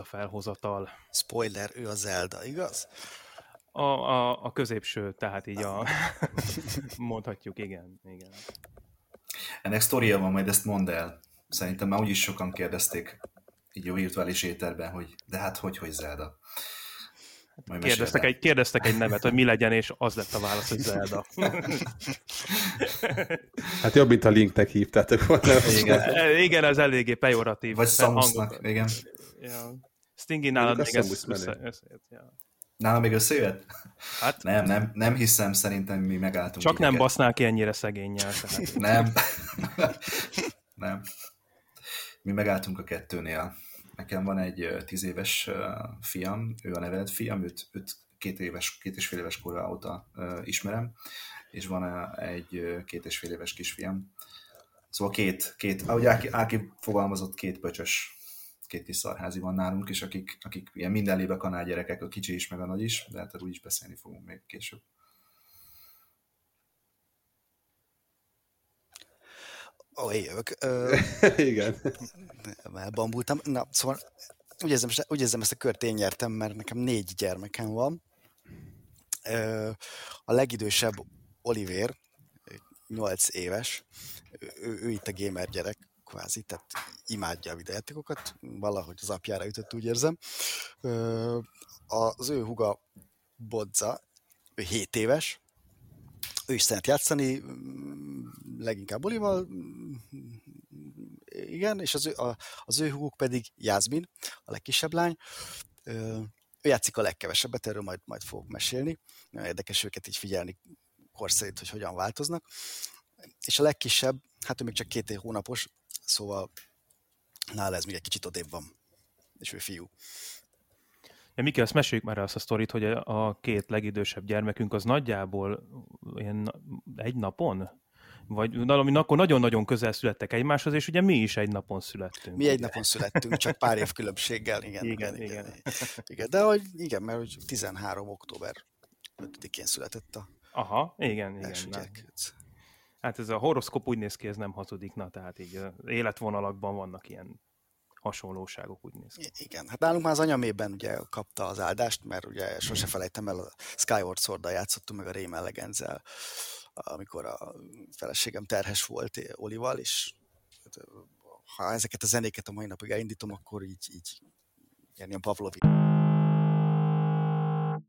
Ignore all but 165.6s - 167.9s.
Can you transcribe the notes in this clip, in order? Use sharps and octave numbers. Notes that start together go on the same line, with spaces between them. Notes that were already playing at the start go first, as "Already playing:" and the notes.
D#3 G#3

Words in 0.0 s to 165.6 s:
a felhozatal. Spoiler, ő a Zelda, igaz? A, a, a középső, tehát így a, mondhatjuk, igen, igen. Ennek sztoria van, majd ezt mondd el. Szerintem már úgyis sokan kérdezték így a virtuális éterben, hogy de hát hogy, hogy Zelda. Majd kérdeztek egy, kérdeztek egy nevet, hogy mi legyen, és az lett a válasz, hogy Zelda. hát jobb, mint a Linknek hívtátok volna. Igen, igen, ez eléggé pejoratív. Vagy Samusnak, igen. Ja. Stingy nálad még ez össze, összejött. Ja. Nálam még összejött? Hát, nem, nem, nem hiszem, szerintem mi megálltunk. Csak nem basznál ki ennyire szegényel. Tehát. nem. nem. Mi megálltunk a kettőnél. Nekem van egy tíz éves fiam, ő a neveled fiam, őt, őt két, éves, két és fél éves korra óta ismerem, és van egy két és fél éves kisfiam. Szóval két, két ahogy Áki, Áki fogalmazott, két pöcsös, két kis szarházi van nálunk, és akik, akik ilyen minden lébe kanál gyerekek, a kicsi is, meg a nagy is, de hát úgy is beszélni fogunk még később. Én jövök. Igen. Elbambultam. Na, szóval úgy érzem, úgy érzem ezt a kört én nyertem, mert nekem négy gyermekem van. Ö, a legidősebb Oliver, 8 éves, ő, ő itt a gamer gyerek, kvázi, tehát imádja a videójátékokat, valahogy az apjára ütött, úgy érzem. Ö, az ő huga Bodza, ő 7 éves, ő is szeret játszani, leginkább Olival, igen, és az ő, a, az ő húguk pedig Jászmin, a legkisebb lány. Ő játszik a legkevesebbet, erről majd, majd fogok mesélni. Nagyon érdekes őket így figyelni korszerint, hogy hogyan változnak. És a legkisebb, hát ő még csak két hónapos, szóval nála ez még egy kicsit odébb van, és ő fiú. Ja, Miki, azt meséljük már azt a sztorit, hogy a két legidősebb gyermekünk az nagyjából ilyen egy napon vagy valami akkor nagyon-nagyon közel születtek egymáshoz, és ugye mi is egy napon születtünk. Mi egy napon születtünk, csak pár év különbséggel, igen. Igen, igen. igen. igen. igen de hogy, igen, mert hogy 13. október 5-én született a Aha, igen, igen. Hát ez a horoszkop úgy néz ki, ez nem hazudik, na, tehát így életvonalakban vannak ilyen hasonlóságok, úgy néz ki. Igen, hát nálunk már az anyamében ugye kapta az áldást, mert ugye sose felejtem el, a Skyward sword játszottunk meg a Rayman legends amikor a feleségem terhes volt Olival, és hát, ha ezeket a zenéket a mai napig elindítom, akkor így, így ilyen, ilyen Pavlovi